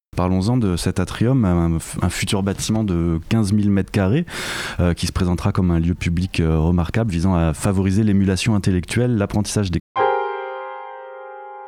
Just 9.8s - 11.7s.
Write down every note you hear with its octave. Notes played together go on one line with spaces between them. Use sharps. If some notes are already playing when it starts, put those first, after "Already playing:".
G4 G#4 A#4 C5 G5 C6